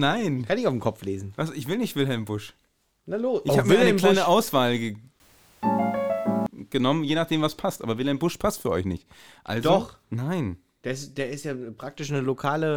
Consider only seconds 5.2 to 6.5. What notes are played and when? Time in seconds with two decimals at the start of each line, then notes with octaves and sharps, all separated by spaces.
5.63 A2 G3 C#4 A5
5.79 F5
5.94 C#5
6.10 E5
6.25 A2 G3 C#4